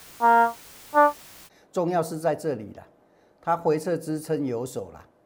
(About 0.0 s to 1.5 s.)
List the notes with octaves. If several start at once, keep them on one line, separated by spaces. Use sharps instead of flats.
A#3
D4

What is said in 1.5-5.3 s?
重要是在这里啦，它回撤支撑有手啦，